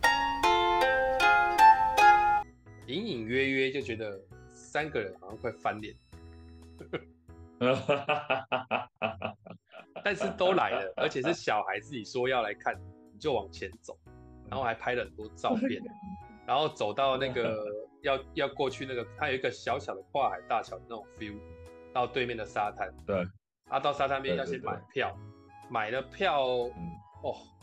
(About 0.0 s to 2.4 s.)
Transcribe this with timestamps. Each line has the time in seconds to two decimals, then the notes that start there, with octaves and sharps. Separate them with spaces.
0.03 C#4 A#5
0.43 F4 A4
0.81 C4
1.20 F4 G#4
1.58 C4 A5
1.97 F4 G#4 G#5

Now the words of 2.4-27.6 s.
隐隐约约就觉得三个人好像快翻脸。但是都来了，而且是小孩自己说要来看，你就往前走，然后还拍了很多照 片，然后走到那个 要要过去那个，它有一个小小的跨海大桥的那种 feel，到对面的沙滩。对，啊，到沙滩边要先买票，买了票，哦，